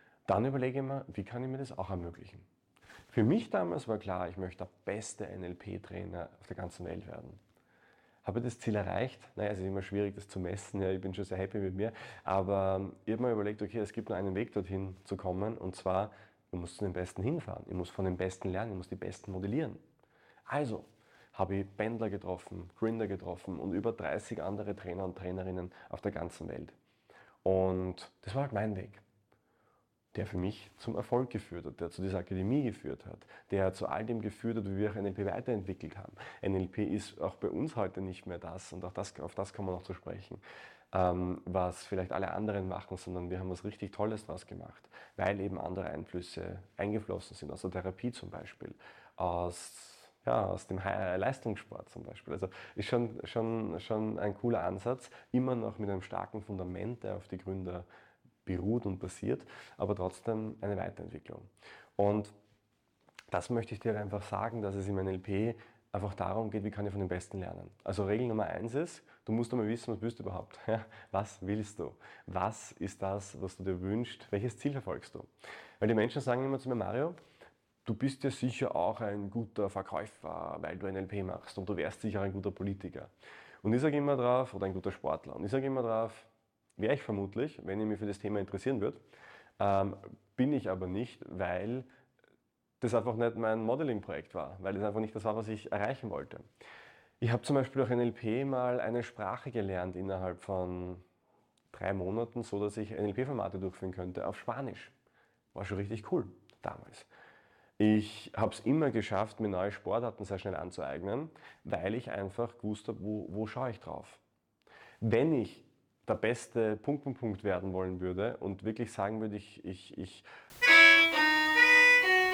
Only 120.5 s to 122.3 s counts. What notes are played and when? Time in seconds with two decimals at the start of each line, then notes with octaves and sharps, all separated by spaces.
120.62 B4
120.67 E4 C#5
121.12 D#4
121.56 B4
122.02 F#4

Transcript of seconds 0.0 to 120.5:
dann überlege ich mir, wie kann ich mir das auch ermöglichen. Für mich damals war klar, ich möchte der beste NLP-Trainer auf der ganzen Welt werden. Habe ich das Ziel erreicht? Naja, es ist immer schwierig, das zu messen. Ja, ich bin schon sehr happy mit mir. Aber ich habe mir überlegt, okay, es gibt nur einen Weg dorthin zu kommen. Und zwar, ich muss zu den Besten hinfahren. Ich muss von den Besten lernen. Ich muss die Besten modellieren. Also habe ich Bändler getroffen, Grinder getroffen und über 30 andere Trainer und Trainerinnen auf der ganzen Welt. Und das war halt mein Weg der für mich zum Erfolg geführt hat, der zu dieser Akademie geführt hat, der zu all dem geführt hat, wie wir auch NLP weiterentwickelt haben. NLP ist auch bei uns heute nicht mehr das, und auch das, auf das kann man noch zu sprechen, ähm, was vielleicht alle anderen machen, sondern wir haben was richtig Tolles daraus gemacht, weil eben andere Einflüsse eingeflossen sind, aus der Therapie zum Beispiel, aus, ja, aus dem Leistungssport zum Beispiel. Also ist schon, schon, schon ein cooler Ansatz, immer noch mit einem starken Fundament, der auf die Gründer beruht und basiert, aber trotzdem eine Weiterentwicklung. Und das möchte ich dir einfach sagen, dass es im NLP einfach darum geht, wie kann ich von den Besten lernen. Also Regel Nummer eins ist, du musst einmal wissen, was bist du überhaupt? Was willst du? Was ist das, was du dir wünschst? Welches Ziel verfolgst du? Weil die Menschen sagen immer zu mir, Mario, du bist ja sicher auch ein guter Verkäufer, weil du NLP machst und du wärst sicher ein guter Politiker. Und ich sage immer drauf, oder ein guter Sportler, und ich sage immer drauf, Wäre ich vermutlich, wenn ich mich für das Thema interessieren würde. Ähm, bin ich aber nicht, weil das einfach nicht mein Modeling-Projekt war, weil es einfach nicht das war, was ich erreichen wollte. Ich habe zum Beispiel auch NLP mal eine Sprache gelernt innerhalb von drei Monaten, so dass ich NLP-Formate durchführen könnte auf Spanisch. War schon richtig cool damals. Ich habe es immer geschafft, mir neue Sportarten sehr schnell anzueignen, weil ich einfach gewusst habe, wo, wo schaue ich drauf. Wenn ich der beste Punkt, Punkt, Punkt werden wollen würde und wirklich sagen würde, ich, ich, ich,